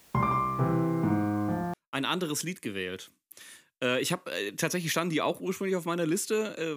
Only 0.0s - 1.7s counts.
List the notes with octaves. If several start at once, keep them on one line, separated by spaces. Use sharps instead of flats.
C2 C6
D6
C6
C3 E3
G#2
F3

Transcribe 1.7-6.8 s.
ein anderes Lied gewählt. Äh, ich habe äh, tatsächlich standen die auch ursprünglich auf meiner Liste.